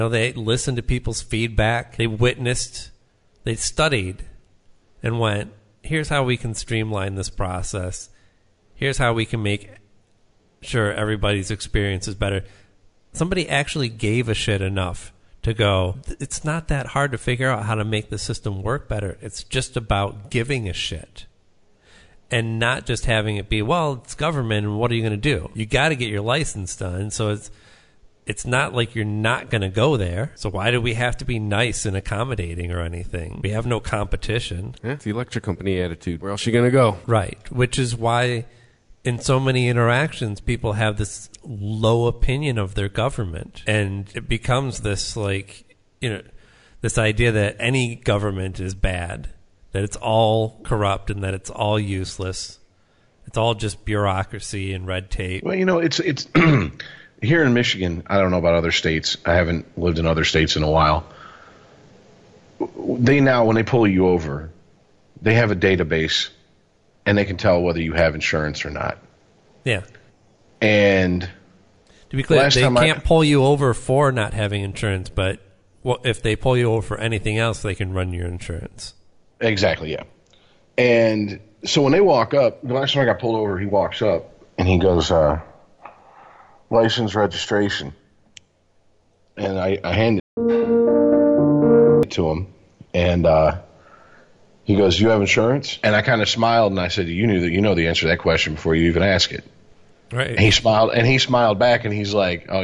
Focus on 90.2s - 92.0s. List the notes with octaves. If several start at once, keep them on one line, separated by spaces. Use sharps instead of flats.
A#3
A#3
D4
D4
D3
A#3
D3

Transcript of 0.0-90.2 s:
know, they listened to people's feedback, they witnessed, they studied and went, here's how we can streamline this process. Here's how we can make sure everybody's experience is better. Somebody actually gave a shit enough to go, it's not that hard to figure out how to make the system work better. It's just about giving a shit. And not just having it be, well, it's government and what are you going to do? You got to get your license done. So it's, it's not like you're not going to go there. So why do we have to be nice and accommodating or anything? We have no competition. Yeah, it's the electric company attitude. Where else are you gonna go? Right. Which is why in so many interactions people have this low opinion of their government. And it becomes this like you know this idea that any government is bad, that it's all corrupt and that it's all useless. It's all just bureaucracy and red tape. Well, you know, it's it's here in Michigan. I don't know about other states. I haven't lived in other states in a while. They now, when they pull you over, they have a database, and they can tell whether you have insurance or not. Yeah. And To be clear, they can't pull you over for not having insurance, but well, if they pull you over for anything else, they can run your insurance. Exactly, yeah. And so when they walk up, the last time I got pulled over, he walks up and he goes, uh, license registration. And I, I hand